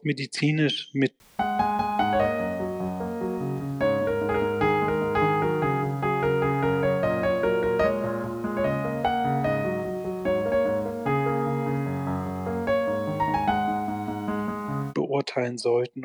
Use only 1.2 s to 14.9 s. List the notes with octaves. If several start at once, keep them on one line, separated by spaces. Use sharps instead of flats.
G#3 F#5
G#3 G#5
G#3 G#5
G#2 F#5
C#5
A#3 D#5
F#2
F#3
F#2
A#3
F#3
C#3
C#3
G#2 C#5
G#2
A#4
G#2
G#4
A#4
G#2
D#3 G#4
G#3
A#4
G#2
G#4
D#3
F#3 A#4
C#3 G#4
C#3
F#3 G#4
C#3 A#4
C#3 G#4
F#2 A#4
F#2 C#5
A#2 D#5
A#2 C#5
F#3 A#4
A#2 A#4
D#5
G#3 C#5
A#2
A#2
G#3
C#5
C#3 D#5
A#3
A#3 F#5
C#3
G#2 D#5
F#3
F#3
F#3
G#2 C#5
A#3
C#5
G#2
A#3
C#3 G#4
A#3
C#3
C#3
F#2
F#2
F#2
A#3
A#3 C#5
G#2
D#3
A#5
G#2
G#5
G#3 F#5
G#2
G#2
G#2
G#3
G#3
C#3